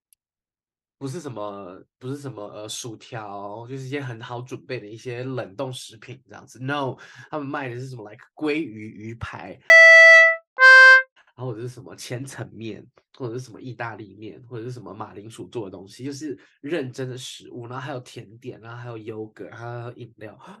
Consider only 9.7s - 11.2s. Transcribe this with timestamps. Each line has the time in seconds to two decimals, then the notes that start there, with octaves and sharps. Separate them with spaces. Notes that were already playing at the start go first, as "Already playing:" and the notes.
Already playing: E5
10.61 C5